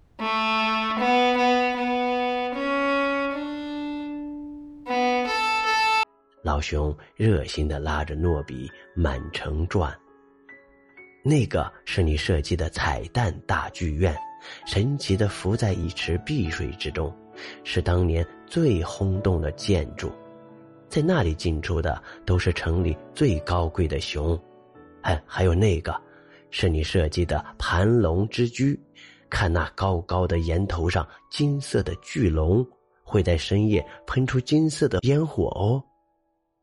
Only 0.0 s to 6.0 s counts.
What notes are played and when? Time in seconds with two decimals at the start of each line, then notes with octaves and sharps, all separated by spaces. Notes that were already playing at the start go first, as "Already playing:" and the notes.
0.21 A3
0.99 B3
1.37 B3
1.77 B3
2.55 C#4
3.32 D4
4.87 B3
5.26 A4
5.66 A4